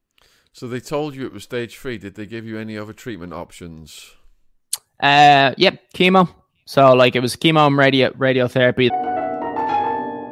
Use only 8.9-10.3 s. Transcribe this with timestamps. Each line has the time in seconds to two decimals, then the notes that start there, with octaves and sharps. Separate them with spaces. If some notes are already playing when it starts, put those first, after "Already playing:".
Already playing: F#5
9.04 F#5
9.17 E5
9.42 A#5
9.56 A5
9.69 G#5
9.84 A5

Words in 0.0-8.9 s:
So they told you it was stage three. Did they give you any other treatment options? Uh, yep, chemo. So like it was chemo and radio radiotherapy.